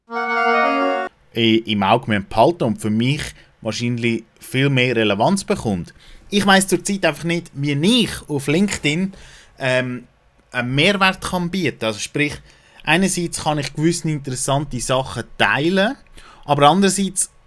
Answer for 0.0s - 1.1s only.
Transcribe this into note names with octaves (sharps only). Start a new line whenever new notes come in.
A#3
F#5
A#3 F#5
F5
A#3 F#5
D#5
C#4 F5
F#4